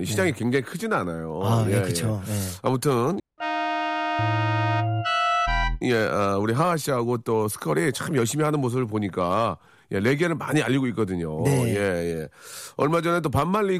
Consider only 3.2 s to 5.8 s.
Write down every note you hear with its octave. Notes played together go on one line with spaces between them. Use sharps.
D#4 F5
A2
E5 E6 F#6
E1 G5 B5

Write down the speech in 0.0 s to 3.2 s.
시장이 굉장히 크진 않아요. 아, 예, 네, 그쵸. 예. 네. 아무튼